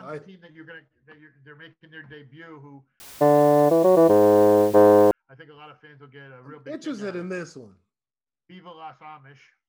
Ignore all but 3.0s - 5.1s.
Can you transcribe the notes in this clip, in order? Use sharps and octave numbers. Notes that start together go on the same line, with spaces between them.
D3
E3
F#3
E3
G#2
G#2